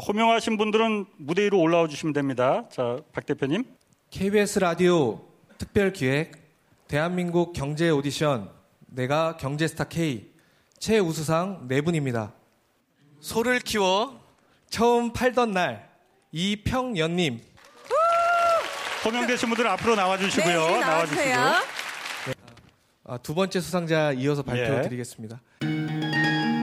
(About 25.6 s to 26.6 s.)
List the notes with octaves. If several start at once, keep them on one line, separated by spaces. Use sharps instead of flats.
D#3 F#5
D#3
G#5
D#3 A#5
G#5
A#3